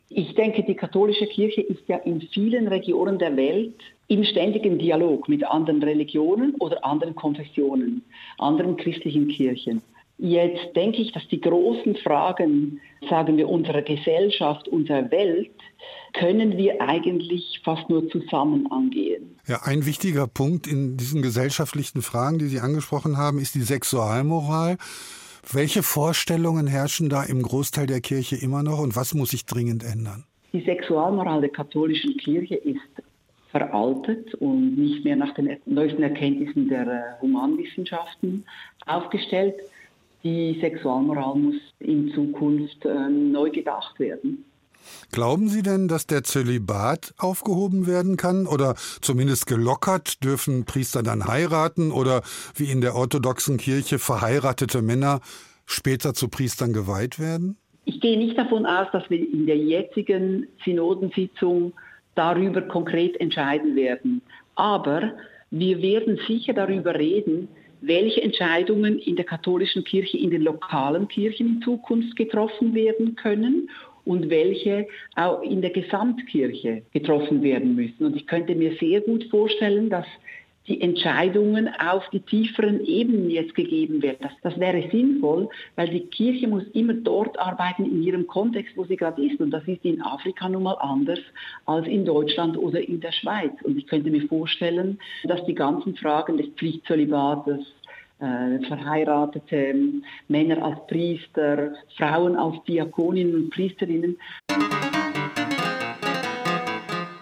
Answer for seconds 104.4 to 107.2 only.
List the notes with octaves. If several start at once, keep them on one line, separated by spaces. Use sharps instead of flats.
G2 D4
G#3
D3 G3 G#3
C#4
G2 D#4
D3 G3
A#2 D4
C#4
F3 G#3 B3 C4
A#2
F3 G#3 C#4
C4
A2 B3
F3 G#3
A2
F3 G#3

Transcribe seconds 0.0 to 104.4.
Ich denke, die katholische Kirche ist ja in vielen Regionen der Welt im ständigen Dialog mit anderen Religionen oder anderen Konfessionen, anderen christlichen Kirchen. Jetzt denke ich, dass die großen Fragen, sagen wir, unserer Gesellschaft, unserer Welt, können wir eigentlich fast nur zusammen angehen. Ja, ein wichtiger Punkt in diesen gesellschaftlichen Fragen, die Sie angesprochen haben, ist die Sexualmoral. Welche Vorstellungen herrschen da im Großteil der Kirche immer noch und was muss sich dringend ändern? Die Sexualmoral der katholischen Kirche ist veraltet und nicht mehr nach den neuesten Erkenntnissen der äh, Humanwissenschaften aufgestellt die Sexualmoral muss in Zukunft äh, neu gedacht werden. Glauben Sie denn, dass der Zölibat aufgehoben werden kann oder zumindest gelockert? Dürfen Priester dann heiraten oder wie in der orthodoxen Kirche verheiratete Männer später zu Priestern geweiht werden? Ich gehe nicht davon aus, dass wir in der jetzigen Synodensitzung darüber konkret entscheiden werden. Aber wir werden sicher darüber reden, welche Entscheidungen in der katholischen Kirche, in den lokalen Kirchen in Zukunft getroffen werden können und welche auch in der Gesamtkirche getroffen werden müssen. Und ich könnte mir sehr gut vorstellen, dass die Entscheidungen auf die tieferen Ebenen jetzt gegeben werden. Das, das wäre sinnvoll, weil die Kirche muss immer dort arbeiten in ihrem Kontext, wo sie gerade ist. Und das ist in Afrika nun mal anders als in Deutschland oder in der Schweiz. Und ich könnte mir vorstellen, dass die ganzen Fragen des Pflichtzölibates, äh, verheiratete Männer als Priester, Frauen als Diakoninnen und Priesterinnen